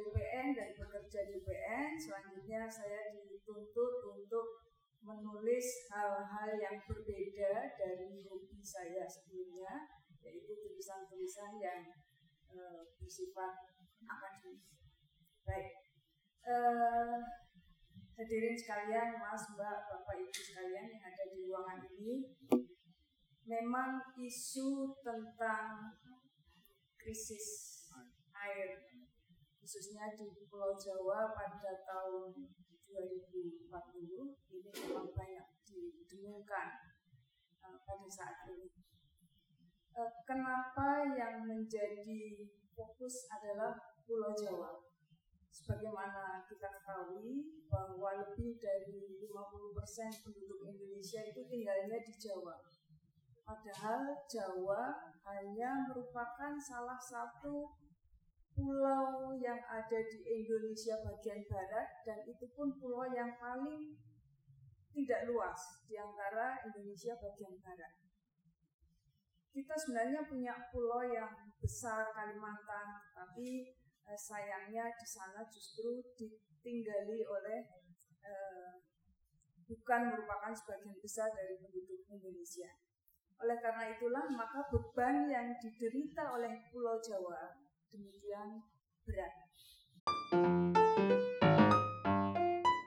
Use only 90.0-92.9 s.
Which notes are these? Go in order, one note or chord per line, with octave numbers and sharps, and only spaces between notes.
D6
F3
F2
A4
G3
B4
G#1
G#2
D#6
G2
F4
B5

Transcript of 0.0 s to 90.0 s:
UPN dan bekerja di UPN, selanjutnya saya dituntut untuk menulis hal-hal yang berbeda dari hobi saya sebelumnya, yaitu tulisan-tulisan yang eh, bersifat akademis. Baik, Eh, hadirin sekalian, Mas, Mbak, Bapak, Ibu sekalian yang ada di ruangan ini, memang isu tentang krisis air khususnya di Pulau Jawa pada tahun 2040 ini memang banyak didengungkan uh, pada saat ini. Uh, kenapa yang menjadi fokus adalah Pulau Jawa? Sebagaimana kita ketahui bahwa lebih dari 50% penduduk Indonesia itu tinggalnya di Jawa. Padahal Jawa hanya merupakan salah satu pulau yang ada di Indonesia bagian barat dan itu pun pulau yang paling tidak luas di antara Indonesia bagian barat. Kita sebenarnya punya pulau yang besar Kalimantan, tapi eh, sayangnya di sana justru ditinggali oleh eh, bukan merupakan sebagian besar dari penduduk Indonesia. Oleh karena itulah maka beban yang diderita oleh Pulau Jawa demikian berat.